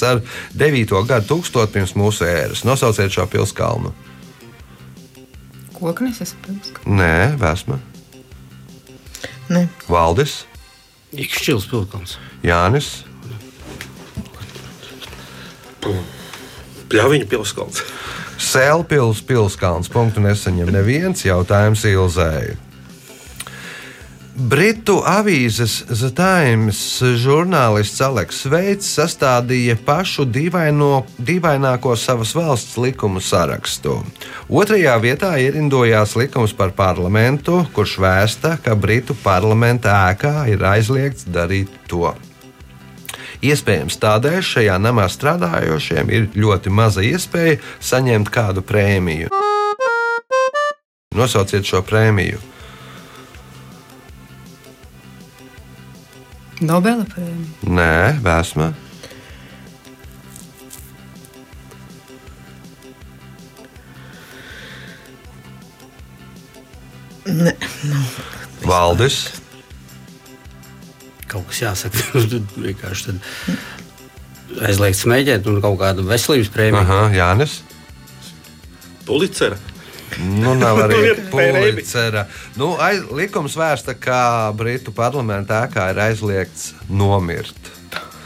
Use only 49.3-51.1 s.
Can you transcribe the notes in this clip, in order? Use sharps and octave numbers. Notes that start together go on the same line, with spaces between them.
G4
G#4
C5
A#4
C5
D5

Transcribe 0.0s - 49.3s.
ar 9. gadu tūkstotu pirms mūsu ēras. Nosauciet šo pilskalnu. Koknis es pilsku. Nē, Vēsma, Ne. Valdis, Ikšķils pilkums. Jānis, Pļaviņu pilskalns. Sēlpils pilskalns. Punktu nesaņem neviens jautājums Ilzēji. Britu avīzes The Times žurnālists Aleks Veits sastādīja pašu dīvaino, dīvaināko savas valsts likumu sarakstu. Otrajā vietā ierindojās likums par parlamentu, kurš vēsta, ka Britu parlamenta ēkā ir aizliegts darīt to. Iespējams, tādēļ šajā namā strādājošiem ir ļoti maza iespēja saņemt kādu prēmiju.